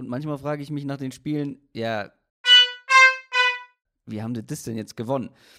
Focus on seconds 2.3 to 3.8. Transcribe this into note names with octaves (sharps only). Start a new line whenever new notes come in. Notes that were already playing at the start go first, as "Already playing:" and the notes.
B4
C5
B4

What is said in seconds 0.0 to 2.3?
Und manchmal frage ich mich nach den Spielen, ja,